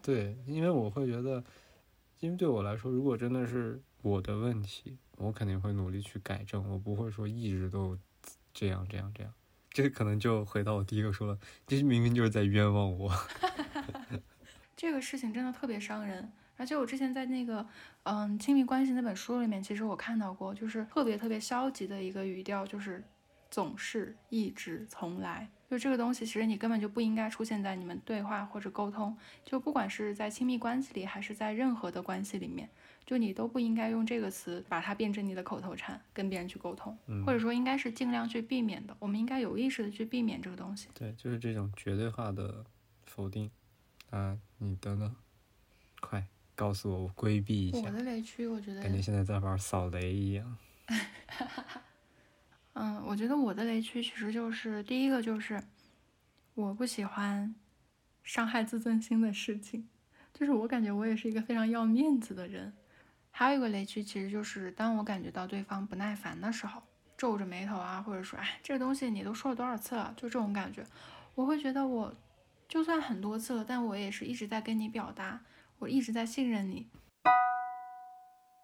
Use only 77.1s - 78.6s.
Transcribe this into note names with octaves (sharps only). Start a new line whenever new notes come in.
F#5 B5 D#6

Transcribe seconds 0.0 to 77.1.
对，因为我会觉得，因为对我来说，如果真的是我的问题，我肯定会努力去改正，我不会说一直都这样这样这样。这可能就回到我第一个说了，这明明就是在冤枉我。这个事情真的特别伤人。而且我之前在那个嗯亲密关系那本书里面，其实我看到过，就是特别特别消极的一个语调，就是总是、一直、从来。就这个东西，其实你根本就不应该出现在你们对话或者沟通，就不管是在亲密关系里，还是在任何的关系里面，就你都不应该用这个词把它变成你的口头禅跟别人去沟通，嗯或者说应该是尽量去避免的。我们应该有意识的去避免这个东西。对，就是这种绝对化的否定。啊，你的呢？快告诉我，我规避一下。我的雷区，我觉得感觉现在在玩扫雷一样。嗯，我觉得我的雷区其实就是第一个就是我不喜欢伤害自尊心的事情，就是我感觉我也是一个非常要面子的人。还有一个雷区其实就是当我感觉到对方不耐烦的时候，皱着眉头啊，或者说哎这个东西你都说了多少次了，就这种感觉，我会觉得我就算很多次了，但我也是一直在跟你表达，我一直在信任你，